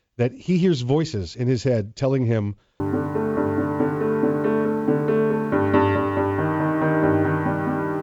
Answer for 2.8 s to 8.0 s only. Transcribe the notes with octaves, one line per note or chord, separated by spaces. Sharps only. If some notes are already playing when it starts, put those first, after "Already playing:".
Already playing: G2 D3 A3
D3
A3
G2
D3
D3
A3
D3
A3
A3
D3
A3
A3
G2
G2
G2
G2
D#3
D#3
D#3
G2
D#3
G3
G3